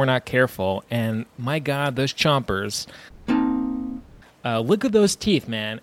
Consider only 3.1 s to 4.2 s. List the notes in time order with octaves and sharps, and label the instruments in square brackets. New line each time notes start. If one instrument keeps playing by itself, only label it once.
[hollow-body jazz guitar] A#3 C4 D#4 A5